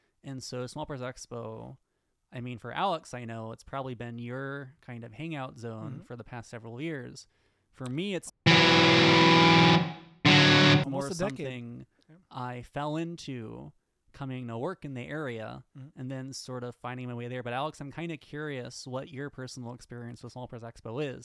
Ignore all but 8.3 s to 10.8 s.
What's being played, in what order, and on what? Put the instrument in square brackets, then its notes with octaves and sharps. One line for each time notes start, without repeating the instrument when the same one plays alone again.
[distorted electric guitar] E3 F#3
D3 F#3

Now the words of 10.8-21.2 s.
Almost more something i fell into coming to work in the area Mm-hmm. and then sort of finding my way there. But Alex, I'm kind of curious what your personal experience with Small Press Expo is,